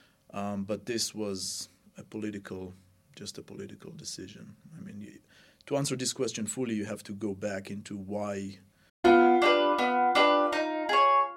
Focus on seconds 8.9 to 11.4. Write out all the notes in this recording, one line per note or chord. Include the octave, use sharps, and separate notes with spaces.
B3 F4
D4 G4 B4
B3
D4 G4 B4
D#4
G#4 C#5